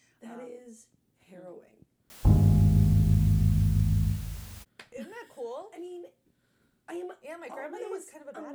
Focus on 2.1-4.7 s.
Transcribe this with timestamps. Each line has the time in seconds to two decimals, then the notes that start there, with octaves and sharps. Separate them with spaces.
2.25 G1 D#2 G#2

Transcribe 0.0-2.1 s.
That Um, is harrowing.